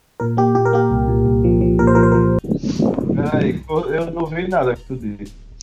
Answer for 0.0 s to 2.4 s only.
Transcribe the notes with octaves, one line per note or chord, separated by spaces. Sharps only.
A#2 A#4
A#3 G4
A#2 G4
A#4
A#3 G4
C2
A#2
C2
F3
F3
A#2 A#4
C5
F3 A#4
C5
A#4
F3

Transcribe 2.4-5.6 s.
Peraí, eu não vi nada que tu disse.